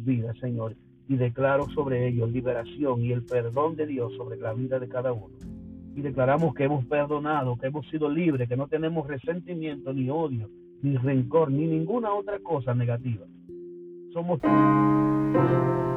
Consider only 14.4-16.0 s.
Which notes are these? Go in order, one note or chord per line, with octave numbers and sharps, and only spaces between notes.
C#3 G#3 D#4
C3 F3 C4